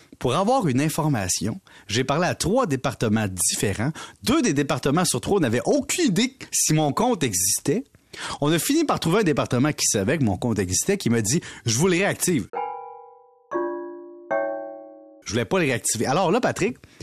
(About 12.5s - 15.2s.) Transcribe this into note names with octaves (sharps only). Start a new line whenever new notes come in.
A#4 B4 G5 G#5 B5
D4 F4 D5 C#6
D#4 C#5 E5 G5 C#6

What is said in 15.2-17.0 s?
Je voulais pas le réactiver. Alors là, Patrick,